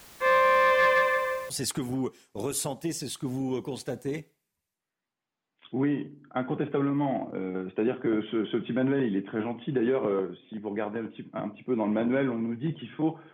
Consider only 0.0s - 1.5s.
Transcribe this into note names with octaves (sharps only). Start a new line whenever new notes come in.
C5 D5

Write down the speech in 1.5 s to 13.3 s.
C'est ce que vous ressentez, c'est ce que vous constatez? Oui, incontestablement. Euh, c'est-à-dire que ce, petit manuel, il est très gentil. D'ailleurs, euh, si vous regardez un petit, un petit, peu dans le manuel, on nous dit qu'il faut